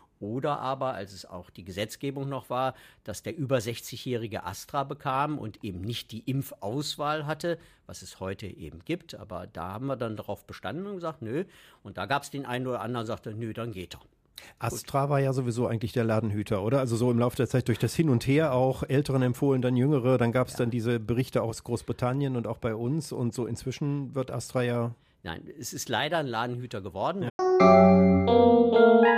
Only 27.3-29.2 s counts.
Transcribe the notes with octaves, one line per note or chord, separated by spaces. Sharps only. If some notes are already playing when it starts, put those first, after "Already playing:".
F#4
F#2 C#4 G4 E5 D6 C7
A#3 B3
A3 A#3 F5
G#5 A#5 B5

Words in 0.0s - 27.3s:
oder aber, als es auch die Gesetzgebung noch war, dass der über 60-jährige Astra bekam und eben nicht die Impfauswahl hatte, was es heute eben gibt. Aber da haben wir dann darauf bestanden und gesagt, nö. Und da gab es den einen oder anderen, sagte, nö, dann geht er. Astra war ja sowieso eigentlich der Ladenhüter, oder? Also so im Laufe der Zeit durch das Hin und Her auch Älteren empfohlen, dann Jüngere, dann gab es ja. dann diese Berichte aus Großbritannien und auch bei uns und so inzwischen wird Astra ja Nein, es ist leider ein Ladenhüter geworden, ja.